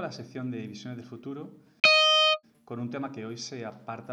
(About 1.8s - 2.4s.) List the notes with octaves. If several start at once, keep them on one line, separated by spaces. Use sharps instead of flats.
D#5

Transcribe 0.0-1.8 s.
con la sección de Visiones del Futuro,